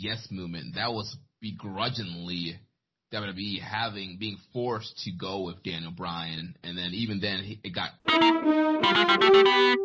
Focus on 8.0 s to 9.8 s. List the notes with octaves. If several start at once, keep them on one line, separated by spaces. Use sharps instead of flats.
D#4 E4
A#3
D#4
G3 F4
G#3
G3
A3 G4
A3
B3